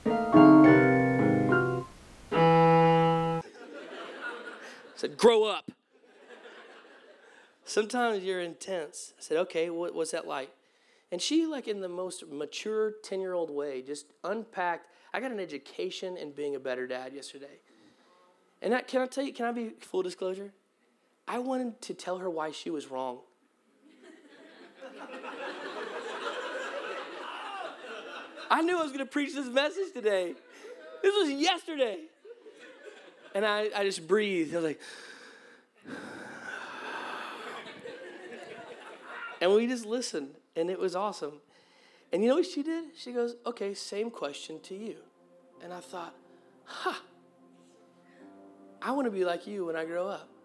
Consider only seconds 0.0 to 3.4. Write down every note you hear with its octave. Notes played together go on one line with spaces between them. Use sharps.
A3 A#3 D#4 F5
B1 D3 C4 D#4 G#4 E5 F5 C#6
C3 F3 A#4 B4 C#5 A6 C#7
G#2 D#3 G#4
F4 F#4 C6 F6
E3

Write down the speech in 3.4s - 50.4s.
I said, grow up. Sometimes you're intense. I said, Okay, what, what's that like? And she, like in the most mature 10 year old way, just unpacked. I got an education in being a better dad yesterday. And that, can I tell you, can I be full disclosure? I wanted to tell her why she was wrong. I knew I was going to preach this message today. This was yesterday. And I, I just breathed. I was like, and we just listened, and it was awesome. And you know what she did? She goes, okay, same question to you. And I thought, huh, I want to be like you when I grow up.